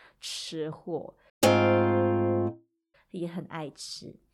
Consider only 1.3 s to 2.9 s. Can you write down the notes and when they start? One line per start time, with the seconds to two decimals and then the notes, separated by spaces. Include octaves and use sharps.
1.43 G#2 A3 C4 F4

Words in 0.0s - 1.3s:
吃货，